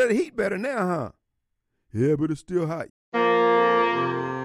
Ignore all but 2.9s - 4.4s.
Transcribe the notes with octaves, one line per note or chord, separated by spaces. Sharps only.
F3 A#3
F2
C3